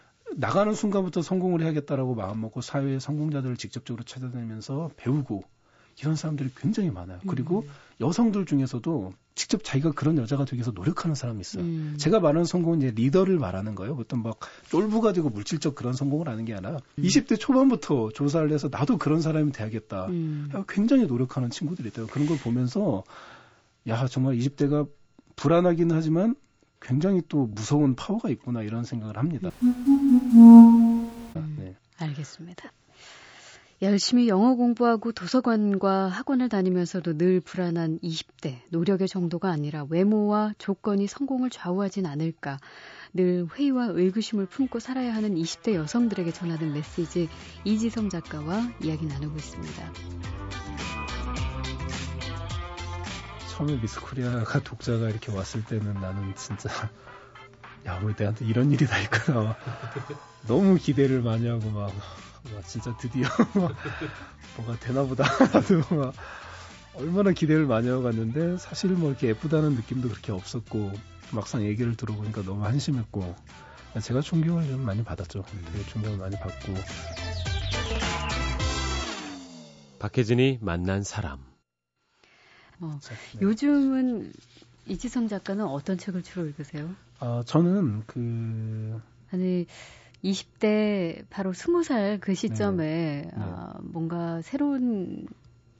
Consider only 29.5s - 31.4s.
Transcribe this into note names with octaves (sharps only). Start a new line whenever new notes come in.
B3
C#4
B3
A#3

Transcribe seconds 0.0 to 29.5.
나가는 순간부터 성공을 해야겠다라고 마음먹고 사회의 성공자들을 직접적으로 찾아다니면서 배우고 이런 사람들이 굉장히 많아요. 그리고 음. 여성들 중에서도 직접 자기가 그런 여자가 되기 위해서 노력하는 사람이 있어요. 음. 제가 말하는 성공은 이제 리더를 말하는 거예요. 어떤 막 쫄부가 되고 물질적 그런 성공을 하는 게 아니라 음. 20대 초반부터 조사를 해서 나도 그런 사람이 돼야겠다. 음. 굉장히 노력하는 친구들이 있대요. 그런 걸 보면서 야 정말 20대가 불안하기는 하지만 굉장히 또 무서운 파워가 있구나 이런 생각을 합니다.